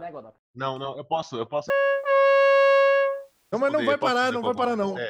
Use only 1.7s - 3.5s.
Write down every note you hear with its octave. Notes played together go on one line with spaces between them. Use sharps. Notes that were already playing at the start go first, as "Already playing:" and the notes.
Already playing: C#5
C#5